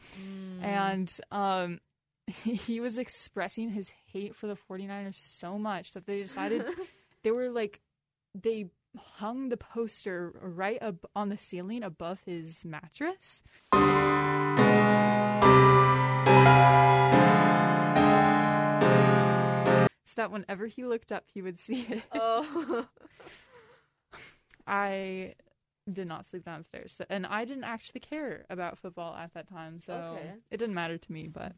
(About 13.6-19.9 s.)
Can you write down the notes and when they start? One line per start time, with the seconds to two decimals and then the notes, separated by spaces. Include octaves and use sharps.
13.72 D3 G3 C6 D#6
14.57 B2 G#3
15.42 C3 G3 B5 D6
16.26 C3 G3 G#5
16.37 B5
16.46 F5 G#5
17.12 D3 F3 G#3
17.96 D3 G#3 D#5 G5
18.81 C3 F3 G#3
19.66 C3 F3 G#3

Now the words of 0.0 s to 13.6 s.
Mm. And um, he was expressing his hate for the 49ers so much that they decided they were like, they hung the poster right up on the ceiling above his mattress